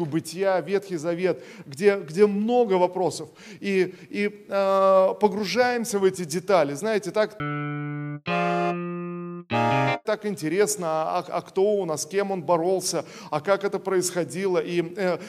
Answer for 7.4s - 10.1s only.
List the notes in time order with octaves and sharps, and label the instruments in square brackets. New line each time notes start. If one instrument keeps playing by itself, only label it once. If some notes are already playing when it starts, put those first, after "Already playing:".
Already playing: [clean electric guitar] D3
[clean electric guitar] F3 [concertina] F4 G#4 D5 F5
[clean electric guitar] A#2 [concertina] D#4 G#4 D5 F5 G#5
[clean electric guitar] C3
C4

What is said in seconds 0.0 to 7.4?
«Бытия», Ветхий Завет, где, где много вопросов. И, и погружаемся погружаемся в эти детали. Знаете, так,